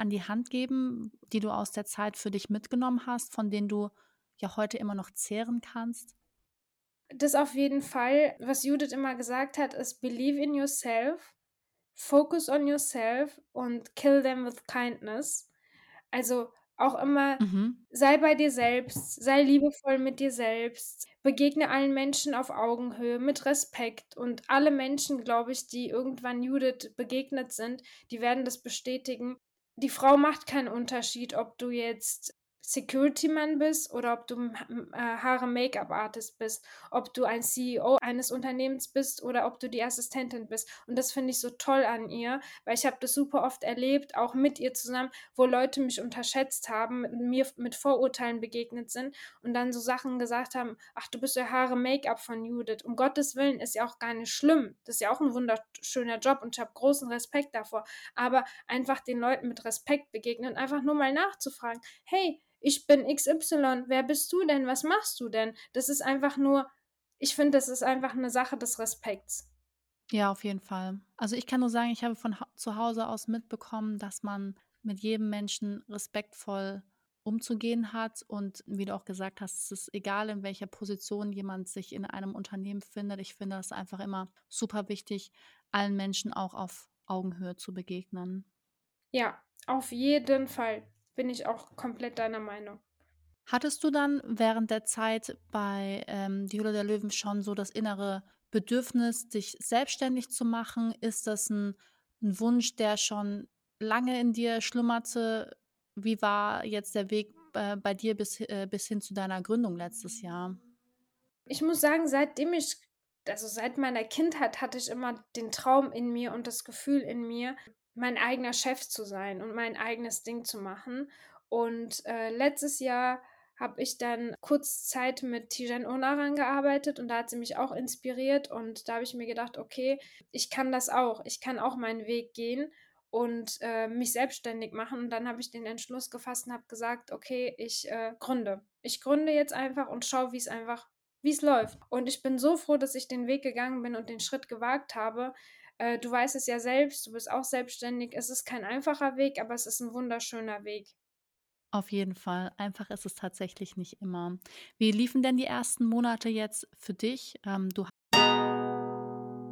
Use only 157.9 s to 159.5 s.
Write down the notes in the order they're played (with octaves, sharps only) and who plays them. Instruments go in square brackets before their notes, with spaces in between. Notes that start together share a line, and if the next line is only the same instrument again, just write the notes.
[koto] B2 G#3 B3 A#5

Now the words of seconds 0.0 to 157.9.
an die Hand geben, die du aus der Zeit für dich mitgenommen hast, von denen du ja heute immer noch zehren kannst? Das auf jeden Fall, was Judith immer gesagt hat, ist believe in yourself, focus on yourself und kill them with kindness. Also auch immer, mhm. sei bei dir selbst, sei liebevoll mit dir selbst, begegne allen Menschen auf Augenhöhe, mit Respekt. Und alle Menschen, glaube ich, die irgendwann Judith begegnet sind, die werden das bestätigen. Die Frau macht keinen Unterschied, ob du jetzt Security-Man bist oder ob du äh, Haare-Make-up-Artist bist, ob du ein CEO eines Unternehmens bist oder ob du die Assistentin bist. Und das finde ich so toll an ihr, weil ich habe das super oft erlebt, auch mit ihr zusammen, wo Leute mich unterschätzt haben, mir mit Vorurteilen begegnet sind und dann so Sachen gesagt haben, ach, du bist ja Haare-Make-up von Judith. Um Gottes Willen ist ja auch gar nicht schlimm. Das ist ja auch ein wunderschöner Job und ich habe großen Respekt davor. Aber einfach den Leuten mit Respekt begegnen, einfach nur mal nachzufragen, hey, ich bin XY, wer bist du denn, was machst du denn? Das ist einfach nur, ich finde, das ist einfach eine Sache des Respekts. Ja, auf jeden Fall. Also ich kann nur sagen, ich habe von zu Hause aus mitbekommen, dass man mit jedem Menschen respektvoll umzugehen hat. Und wie du auch gesagt hast, es ist egal, in welcher Position jemand sich in einem Unternehmen findet. Ich finde es einfach immer super wichtig, allen Menschen auch auf Augenhöhe zu begegnen. Ja, auf jeden Fall bin ich auch komplett deiner Meinung. Hattest du dann während der Zeit bei ähm, Die Hülle der Löwen schon so das innere Bedürfnis, dich selbstständig zu machen? Ist das ein, ein Wunsch, der schon lange in dir schlummerte? Wie war jetzt der Weg äh, bei dir bis, äh, bis hin zu deiner Gründung letztes Jahr? Ich muss sagen, seitdem ich, also seit meiner Kindheit hatte ich immer den Traum in mir und das Gefühl in mir, mein eigener Chef zu sein und mein eigenes Ding zu machen. Und äh, letztes Jahr habe ich dann kurz Zeit mit Tijan Onaran gearbeitet und da hat sie mich auch inspiriert und da habe ich mir gedacht, okay, ich kann das auch, ich kann auch meinen Weg gehen und äh, mich selbstständig machen und dann habe ich den Entschluss gefasst und habe gesagt, okay, ich äh, gründe. Ich gründe jetzt einfach und schaue, wie es einfach, wie es läuft. Und ich bin so froh, dass ich den Weg gegangen bin und den Schritt gewagt habe, äh, du weißt es ja selbst, du bist auch selbstständig. Es ist kein einfacher Weg, aber es ist ein wunderschöner Weg. Auf jeden Fall. Einfach ist es tatsächlich nicht immer. Wie liefen denn die ersten Monate jetzt für dich? Ähm, du